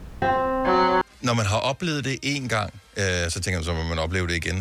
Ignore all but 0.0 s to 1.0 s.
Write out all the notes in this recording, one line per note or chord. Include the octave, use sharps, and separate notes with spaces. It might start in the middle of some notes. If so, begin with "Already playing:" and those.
C4
F#3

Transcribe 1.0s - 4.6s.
når man har oplevet det en gang, øh, så tænker man, så må man opleve det igen.